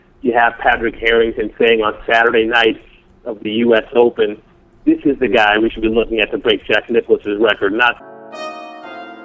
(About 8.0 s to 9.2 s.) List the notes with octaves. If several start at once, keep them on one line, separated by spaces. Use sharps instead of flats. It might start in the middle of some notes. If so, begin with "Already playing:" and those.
Already playing: A2 C#3 F#3 A3 C#4
A#3 D#4 F#4 D#5
A2 F3 C4 F5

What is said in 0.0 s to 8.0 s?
you have Patrick Harrington saying on Saturday night of the U.S. Open, this is the guy we should be looking at to break Jack Nicklaus's record, not